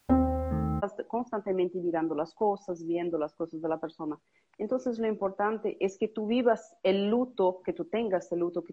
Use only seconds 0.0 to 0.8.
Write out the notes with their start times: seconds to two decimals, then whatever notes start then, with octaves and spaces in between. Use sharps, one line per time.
0.09 D#2 C4
0.51 D#3 A3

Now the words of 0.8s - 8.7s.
constantemente mirando las cosas, viendo las cosas de la persona. Entonces lo importante es que tú vivas el luto, que tú tengas el luto, que